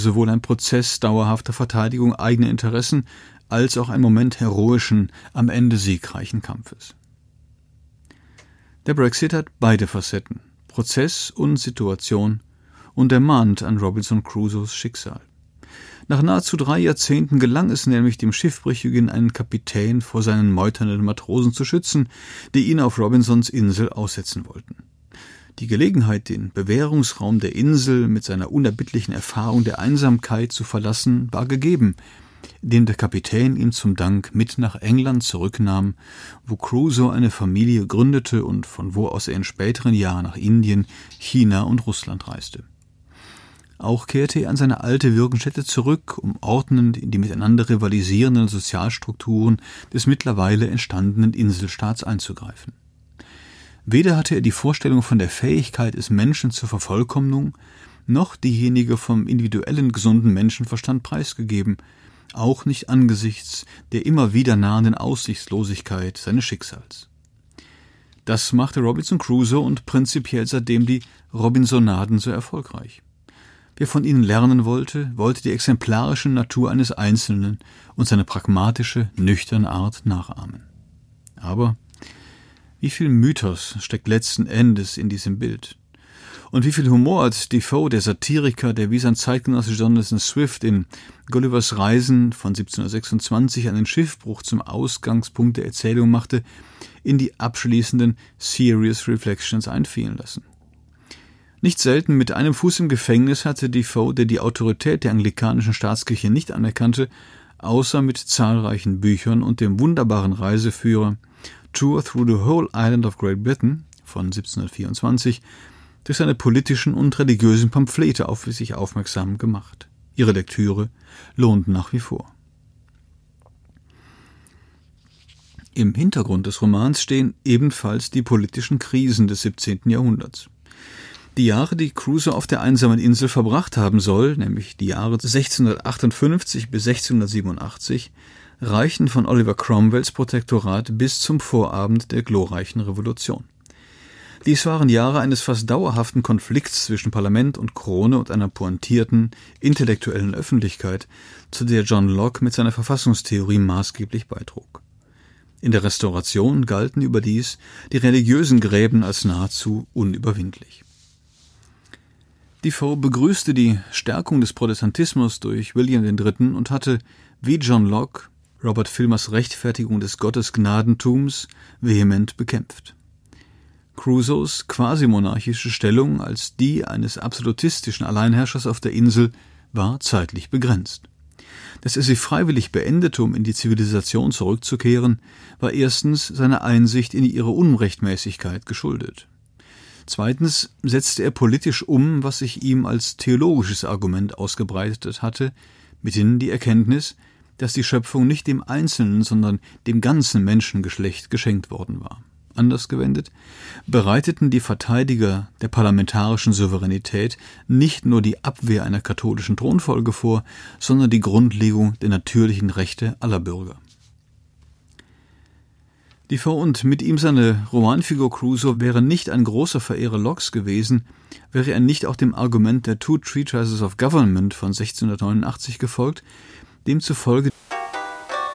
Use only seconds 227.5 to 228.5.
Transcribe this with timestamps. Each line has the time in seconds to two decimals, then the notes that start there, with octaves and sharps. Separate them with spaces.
227.71 A#3 F#4 G4
227.93 D#4 G4 B4
228.29 C3 F#4 D5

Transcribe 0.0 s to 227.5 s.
sowohl ein Prozess dauerhafter Verteidigung eigener Interessen als auch ein Moment heroischen, am Ende siegreichen Kampfes. Der Brexit hat beide Facetten, Prozess und Situation, und ermahnt an Robinson Crusoes Schicksal. Nach nahezu drei Jahrzehnten gelang es nämlich dem Schiffbrüchigen, einen Kapitän vor seinen meuternden Matrosen zu schützen, die ihn auf Robinsons Insel aussetzen wollten. Die Gelegenheit, den Bewährungsraum der Insel mit seiner unerbittlichen Erfahrung der Einsamkeit zu verlassen, war gegeben, indem der Kapitän ihn zum Dank mit nach England zurücknahm, wo Crusoe eine Familie gründete und von wo aus er in späteren Jahren nach Indien, China und Russland reiste. Auch kehrte er an seine alte Wirkungsstätte zurück, um ordnend in die miteinander rivalisierenden Sozialstrukturen des mittlerweile entstandenen Inselstaats einzugreifen. Weder hatte er die Vorstellung von der Fähigkeit des Menschen zur Vervollkommnung, noch diejenige vom individuellen gesunden Menschenverstand preisgegeben, auch nicht angesichts der immer wieder nahenden Aussichtslosigkeit seines Schicksals. Das machte Robinson Crusoe und prinzipiell seitdem die Robinsonaden so erfolgreich. Wer von ihnen lernen wollte, wollte die exemplarische Natur eines Einzelnen und seine pragmatische, nüchterne Art nachahmen. Aber wie viel Mythos steckt letzten Endes in diesem Bild? Und wie viel Humor hat Defoe, der Satiriker, der wie sein Zeitgenosse Jonathan Swift in Gullivers Reisen von 1726 einen Schiffbruch zum Ausgangspunkt der Erzählung machte, in die abschließenden Serious Reflections einfielen lassen. Nicht selten mit einem Fuß im Gefängnis hatte Defoe, der die Autorität der anglikanischen Staatskirche nicht anerkannte, außer mit zahlreichen Büchern und dem wunderbaren Reiseführer Tour Through the Whole Island of Great Britain von 1724 durch seine politischen und religiösen Pamphlete auf sich aufmerksam gemacht. Ihre Lektüre lohnt nach wie vor. Im Hintergrund des Romans stehen ebenfalls die politischen Krisen des 17. Jahrhunderts. Die Jahre, die Crusoe auf der einsamen Insel verbracht haben soll, nämlich die Jahre 1658 bis 1687, reichen von Oliver Cromwells Protektorat bis zum Vorabend der glorreichen Revolution. Dies waren Jahre eines fast dauerhaften Konflikts zwischen Parlament und Krone und einer pointierten, intellektuellen Öffentlichkeit, zu der John Locke mit seiner Verfassungstheorie maßgeblich beitrug. In der Restauration galten überdies die religiösen Gräben als nahezu unüberwindlich. Defoe begrüßte die Stärkung des Protestantismus durch William III. und hatte, wie John Locke, Robert Filmers Rechtfertigung des Gottesgnadentums vehement bekämpft. Crusoes quasi-monarchische Stellung als die eines absolutistischen Alleinherrschers auf der Insel war zeitlich begrenzt. Dass er sie freiwillig beendete, um in die Zivilisation zurückzukehren, war erstens seiner Einsicht in ihre Unrechtmäßigkeit geschuldet. Zweitens setzte er politisch um, was sich ihm als theologisches Argument ausgebreitet hatte, mithin die Erkenntnis, dass die Schöpfung nicht dem einzelnen, sondern dem ganzen Menschengeschlecht geschenkt worden war. Anders gewendet, bereiteten die Verteidiger der parlamentarischen Souveränität nicht nur die Abwehr einer katholischen Thronfolge vor, sondern die Grundlegung der natürlichen Rechte aller Bürger. Defoe und mit ihm seine Romanfigur Crusoe wäre nicht ein großer Verehrer Locks gewesen, wäre er nicht auch dem Argument der Two Treatises of Government von 1689 gefolgt, demzufolge